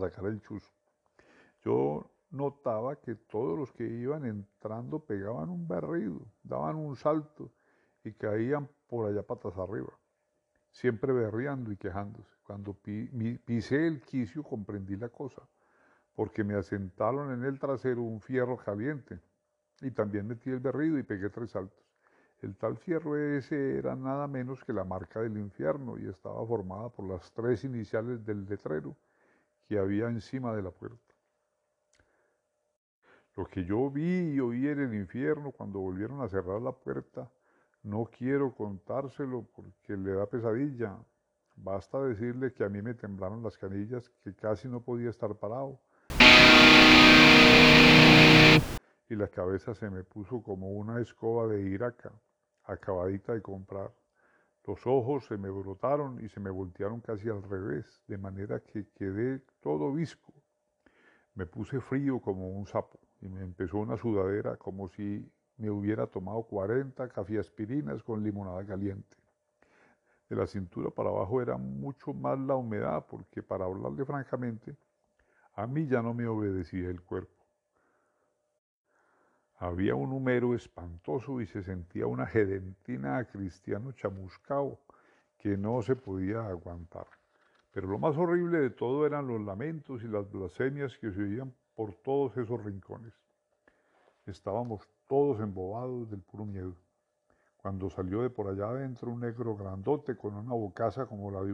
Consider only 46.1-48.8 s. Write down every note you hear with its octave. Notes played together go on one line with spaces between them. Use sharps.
B2 D#3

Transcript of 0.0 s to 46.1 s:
sacar el chuzo. Yo notaba que todos los que iban entrando pegaban un berrido, daban un salto y caían por allá patas arriba, siempre berreando y quejándose. Cuando pisé el quicio comprendí la cosa, porque me asentaron en el trasero un fierro caliente y también metí el berrido y pegué tres saltos. El tal fierro ese era nada menos que la marca del infierno y estaba formada por las tres iniciales del letrero que había encima de la puerta. Lo que yo vi y oí en el infierno cuando volvieron a cerrar la puerta, no quiero contárselo porque le da pesadilla. Basta decirle que a mí me temblaron las canillas, que casi no podía estar parado,